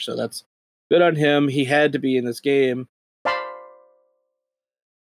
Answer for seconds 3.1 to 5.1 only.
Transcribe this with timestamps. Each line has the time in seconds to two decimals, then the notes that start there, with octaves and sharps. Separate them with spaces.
3.25 C5 D5 F5 A5 B5 C6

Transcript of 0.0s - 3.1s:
So that's good on him. He had to be in this game.